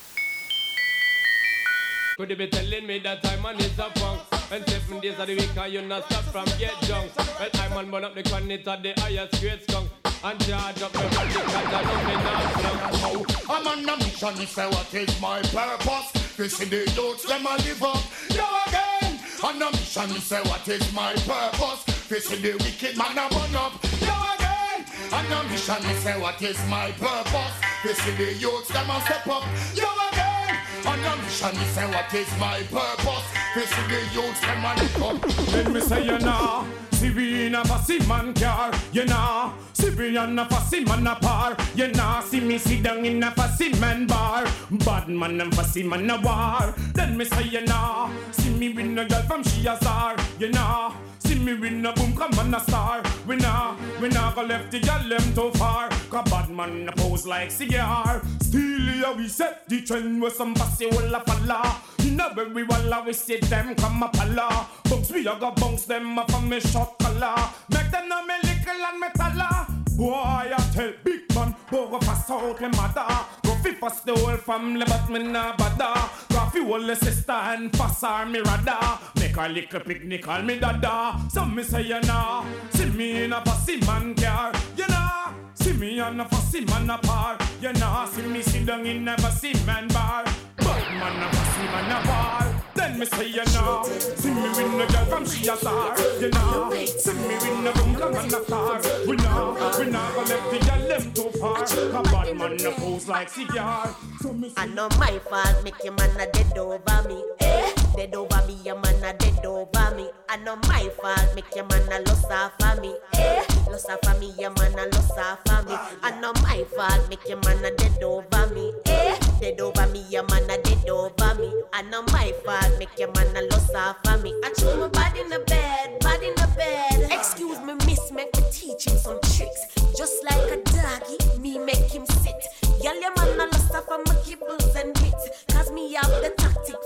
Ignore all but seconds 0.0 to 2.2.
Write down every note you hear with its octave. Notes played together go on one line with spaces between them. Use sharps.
C#7
G7
B6
B6
A#6
D7
F#6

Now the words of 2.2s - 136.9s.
Could you be telling me that I'm on is a punk And seven days of the week and you not stop from get drunk Well I'm on burn up the connect of the highest grade skunk And charge up my body cause I me not slunk I'm on a mission, say what is my purpose. This is the youths, them a live up. Yo again. On a mission, say what is my purpose. This is the wicked man a run up. Yo again. On a mission, me say what is my purpose. This is the youths, them a step up. Yo again. On a mission, me say what is my purpose. This is the youths, them a live up. Let me say you know See we in a fussy man car You know See we in a fussy man a par You know See me sit down in a fussy man bar Bad man and fussy man a war Then me say you know See me win a girl from star You know Me win a boom come on a star. We nah We nah go left the girl them too far. Cause bad man a pose like cigar Still here we set the trend With some fussy will a follow In a very walla we see them come a pala Bunks we a go bunks them up from me shot collar. Make them know me little and me talla. Boy I tell big man Go fast out me mother Go fi the whole family but me nah bother. Go fi whole sister and pass her me radar Make a little picnic call me dada. Some me say you know See me in a fussy man car. You know See me on a fussy man a par. You know see me sit down in a fussy man bar. But man a fussy man a bar Then me say you know, see me with no girl from she a star. You know, see me with no boom come and a star. We know, we know go left the girl them too far. A bad man no pose like cigar. So me I know my fault, make your man a dead over me. Eh? Dead over me, your man a dead over me. I know my fault, make your man a loss off of me. Eh? Loss off of me, your man a loss off of me. I know my fault, make your man a dead over me. Eh? Dead over me, your man a dead over me. I know my fault, make your man a loss off of me. I threw my body in the bed, body in the bed. Excuse me, miss, make me teach him some tricks. Just like a doggy, me make him sit. Girl, your man a lost